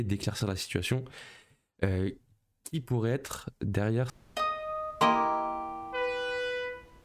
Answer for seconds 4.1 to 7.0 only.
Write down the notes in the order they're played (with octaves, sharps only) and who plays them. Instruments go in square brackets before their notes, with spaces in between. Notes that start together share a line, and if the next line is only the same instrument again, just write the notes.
[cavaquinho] D#5 D#6
[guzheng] A#3 E4 D#5 [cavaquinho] G4 [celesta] C6
[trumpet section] B4